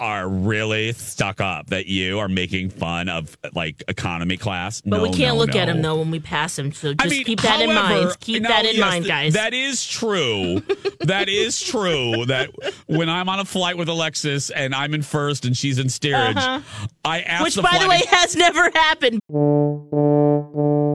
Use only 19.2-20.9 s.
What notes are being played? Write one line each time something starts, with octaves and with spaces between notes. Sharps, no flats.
D3
D3
D3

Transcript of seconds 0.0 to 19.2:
are really stuck up that you are making fun of like economy class." But no, we can't no, look at no. him though when we pass him. So just I mean, keep that in mind. Keep that in yes, mind, guys. That is true. that is true. That when I'm on a flight with Alexis and I'm in first and she's in steerage, Uh-huh. I asked Which, the by the flight way, has never happened.